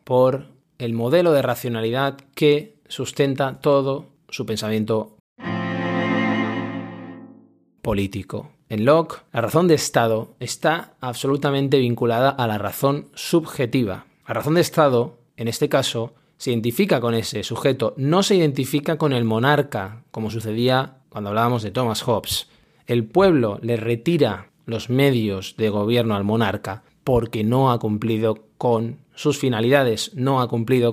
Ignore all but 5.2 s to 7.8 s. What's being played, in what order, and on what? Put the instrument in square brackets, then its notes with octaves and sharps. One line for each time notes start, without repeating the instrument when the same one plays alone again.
[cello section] A2 F3 C4 C#4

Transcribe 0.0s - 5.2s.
por el modelo de racionalidad que sustenta todo su pensamiento